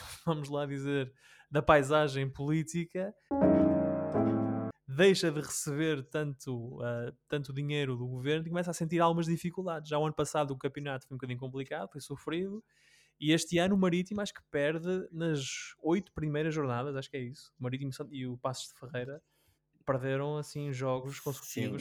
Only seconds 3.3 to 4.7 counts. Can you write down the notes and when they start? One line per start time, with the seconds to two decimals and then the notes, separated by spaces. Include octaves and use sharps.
3.31 C#4
3.41 F#2 D#3 G#3 C#4 D#4 E4
3.59 D#4
4.14 A2 G#3 C4 E4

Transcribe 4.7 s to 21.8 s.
deixa de receber tanto, uh, tanto dinheiro do governo e começa a sentir algumas dificuldades. Já o ano passado o campeonato foi um bocadinho complicado, foi sofrido e este ano o Marítimo acho que perde nas oito primeiras jornadas, acho que é isso. O Marítimo e o Passos de Ferreira perderam assim jogos consecutivos.